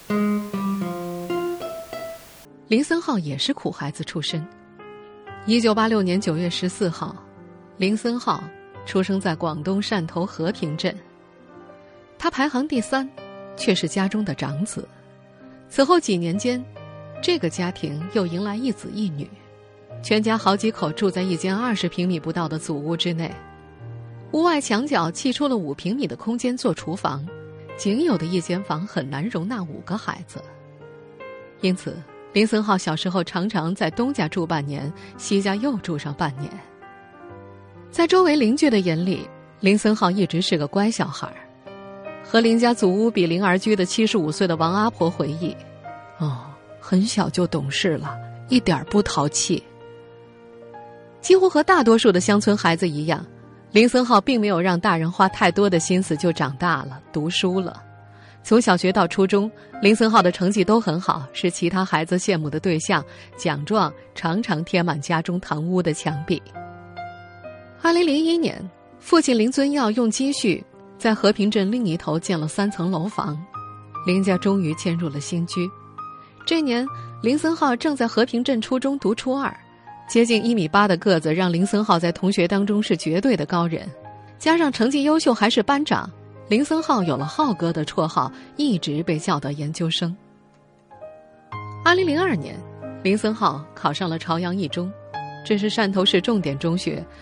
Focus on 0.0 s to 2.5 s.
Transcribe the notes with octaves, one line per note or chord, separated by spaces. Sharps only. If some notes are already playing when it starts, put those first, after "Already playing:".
G#3
G3
F3
F4
E5
E5